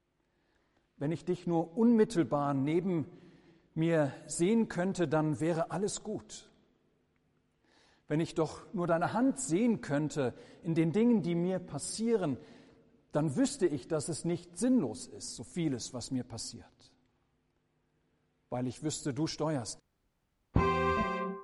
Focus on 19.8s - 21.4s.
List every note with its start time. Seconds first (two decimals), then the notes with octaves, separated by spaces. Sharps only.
20.56 E2 B3 G4 C5
20.97 F#3 A3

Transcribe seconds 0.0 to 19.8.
Wenn ich dich nur unmittelbar neben mir sehen könnte, dann wäre alles gut. Wenn ich doch nur deine Hand sehen könnte in den Dingen, die mir passieren, dann wüsste ich, dass es nicht sinnlos ist, so vieles, was mir passiert. Weil ich wüsste, du steuerst